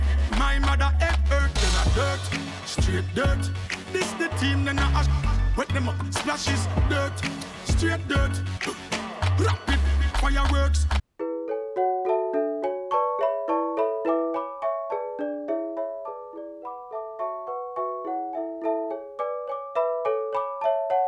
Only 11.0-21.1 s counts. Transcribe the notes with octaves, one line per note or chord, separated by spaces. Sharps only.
E4 G#4 B4
A4 C#5 G#5
F#4 C#5 F#5
F#4 A4 E5 A5
D4 A4 E5
F#4 C#5 G#5
B4 D5 A5 C#6
G#4 C#5 E5 B5
E4 B4 D5 A5 C#6
A4 C#5 E5 B5
E4 B4 E5 G#5 D6
C#5 G#5 B5 D6
C#5 E5 G#5 C#6
G#4 B4 D5 A5
D4 G#4 D5
E4 G#4 C#5 E5
G#4 C#5 E5 G#5 B5
G#4 B4 D5 A5 D6
E4 G#4 D5
B4 F#5 B5 D6
A4 E5 A5 D6
F#4 C#5 E5 A5 C#6
B4 F#5 C#6
F#4 B4 E5 G#5 C#6
E4 G#4 C#5 F#5
E4 A4 E5 G#5
E4 A4 E5 A5
G#4 C#5 G#5
B4 D5 G#5 D6
C#5 G#5 D6
B4 E5 B5 D6
A4 C#5 G#5 D6
C#5 G#5 B5 D6
C#5 E5 A5
C#5 F#5 A5